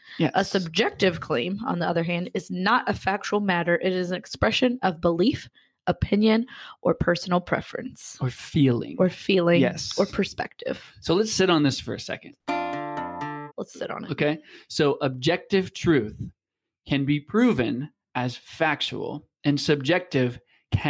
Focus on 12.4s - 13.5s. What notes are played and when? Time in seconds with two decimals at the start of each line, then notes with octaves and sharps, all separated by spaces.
12.48 F2 D4 F4
12.73 D3
12.97 F2
13.21 D3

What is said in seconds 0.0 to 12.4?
Yes. A subjective claim, on the other hand, is not a factual matter. It is an expression of belief, opinion, or personal preference, or feeling. or feeling, Yes. or perspective. so let's sit on this for a second.